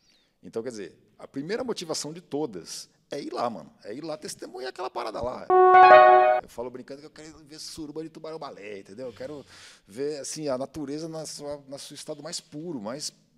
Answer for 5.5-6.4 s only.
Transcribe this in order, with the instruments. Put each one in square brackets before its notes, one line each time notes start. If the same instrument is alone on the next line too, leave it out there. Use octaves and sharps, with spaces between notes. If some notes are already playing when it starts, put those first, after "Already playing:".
Already playing: [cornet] F#4
[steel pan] F#5
G#5
D#5 F#5